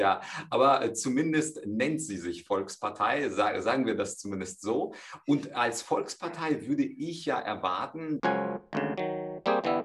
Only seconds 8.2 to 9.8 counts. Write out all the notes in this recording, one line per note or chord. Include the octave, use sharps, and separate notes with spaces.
C#2 F#2 F3 C#4 F#5 G#5
G#1 D2 C#3
D#3 F#3
G3 A#3 C4 G4 G#4
G1 E3 G3 B3 E5